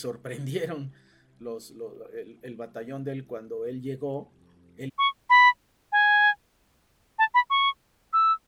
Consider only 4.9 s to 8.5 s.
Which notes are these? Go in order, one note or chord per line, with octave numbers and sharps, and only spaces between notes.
C#6
B5
G#5
A5
B5
C#6
E6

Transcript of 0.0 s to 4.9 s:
sorprendieron los, el, el, batallón de él cuando él llegó. Él